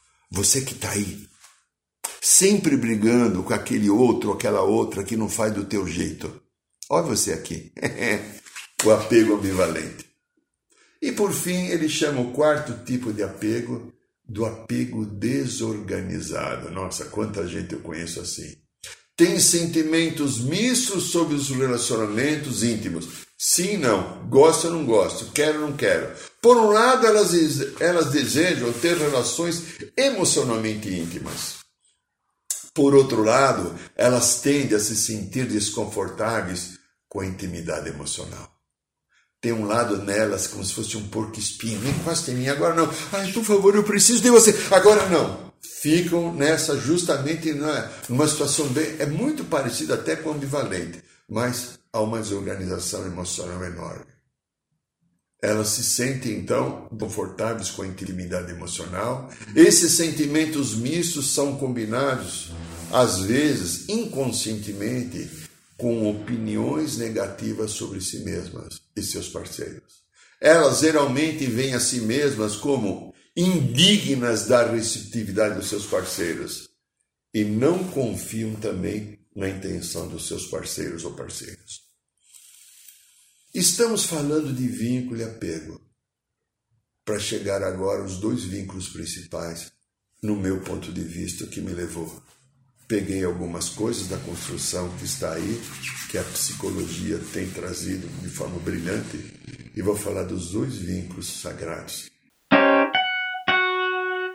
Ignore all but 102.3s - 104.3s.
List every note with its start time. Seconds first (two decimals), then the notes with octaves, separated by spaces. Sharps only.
102.52 C#4 D#4 G4 C5 C#5
102.95 F#5
103.48 F#4 F#5